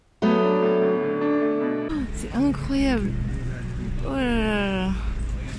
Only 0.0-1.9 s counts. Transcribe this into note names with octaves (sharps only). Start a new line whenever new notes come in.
F#3 A3 B3
D4
A2
D2
D3
D4
A3
B2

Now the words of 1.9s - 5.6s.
c'est incroyable. Oh là là là.